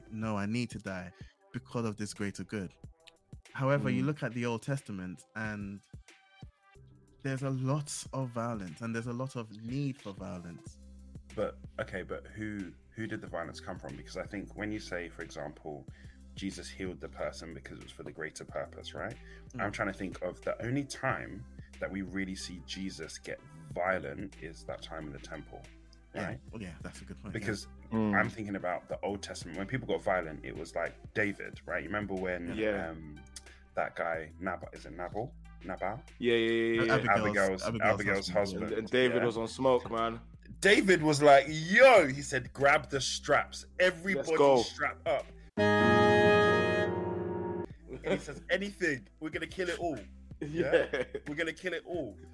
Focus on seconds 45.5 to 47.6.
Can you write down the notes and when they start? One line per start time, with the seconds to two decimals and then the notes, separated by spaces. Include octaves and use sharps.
45.57 G#2 G#4 D#5 G#5
45.80 F#2 A#2
46.24 F3 G#3
46.47 F#3 A#3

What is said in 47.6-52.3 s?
And he says, "Anything, we're gonna kill it all. yeah. We're gonna kill it all."